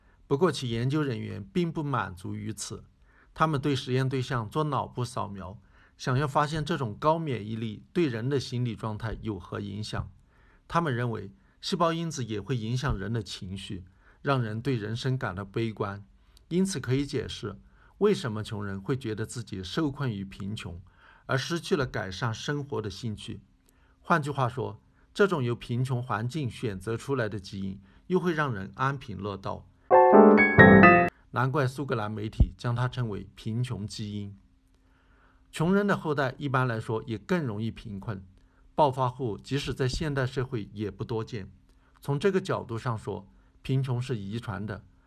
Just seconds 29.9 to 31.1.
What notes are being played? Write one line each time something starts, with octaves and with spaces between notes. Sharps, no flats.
F#4 C5 A5
G#3 A3 D4 G4 A4 A#4
G#6 C#7
A1 G2 C4 A4 G#6 A#6
F3 F5 D#6 A6 B6 E7